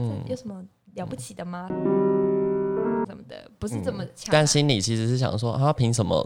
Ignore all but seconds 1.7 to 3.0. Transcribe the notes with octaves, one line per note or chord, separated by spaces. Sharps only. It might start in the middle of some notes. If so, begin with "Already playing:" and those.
Already playing: C3 D#3 F#3
G3
A3
A#3